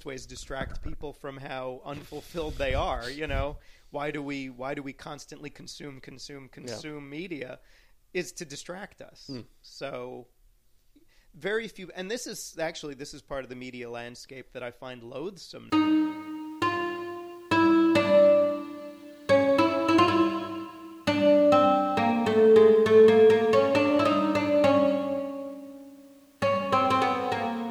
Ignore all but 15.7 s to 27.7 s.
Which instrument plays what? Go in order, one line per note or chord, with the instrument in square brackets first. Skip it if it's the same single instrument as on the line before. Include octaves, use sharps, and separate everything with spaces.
[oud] D#4
F4
E4
D4
C#4
E4
E4
F4
E4
D4
C4
A#3
A3
G#3
A3
A#3
A#3
C#4
D4
E4
D#4
D4
C#4
C#4
C4
C4
B3
A#3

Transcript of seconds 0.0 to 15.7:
ways, distract people from how unfulfilled they are. You know, why do we why do we constantly consume, consume, consume media? Is to distract us. Hmm. So very few and this is actually this is part of the media landscape that I find loathsome